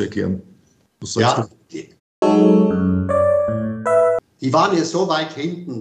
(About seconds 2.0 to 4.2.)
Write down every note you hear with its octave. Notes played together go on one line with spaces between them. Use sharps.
F#3 G#3 D#4 A4 C#5
F#2
C#5 D5
A2
B4 E5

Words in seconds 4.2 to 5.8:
Die waren ja so weit hinten.